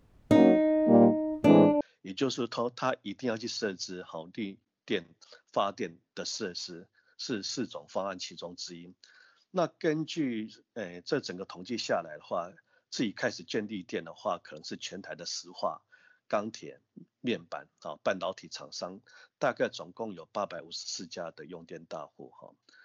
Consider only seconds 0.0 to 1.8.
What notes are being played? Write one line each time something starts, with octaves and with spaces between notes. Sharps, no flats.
F#3 A#3 C#4 D#4
A#2 G3 A#3
A2 E3 G#3 C4 D4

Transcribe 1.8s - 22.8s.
也就是说他一定要去设置好地。电发电的设施是四种方案其中之一。那根据诶、欸、这整个统计下来的话，自己开始建立电的话，可能是全台的石化、钢铁、面板啊、半导体厂商，大概总共有八百五十四家的用电大户哈。